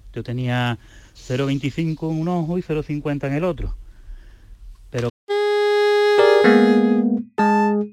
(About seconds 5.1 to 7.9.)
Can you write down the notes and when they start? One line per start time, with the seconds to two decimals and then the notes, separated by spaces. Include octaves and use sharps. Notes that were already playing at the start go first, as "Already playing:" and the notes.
5.30 G#4
6.18 G4 A#4 D5
6.44 G#3 A#3 B3
7.38 G#3 G#4 A5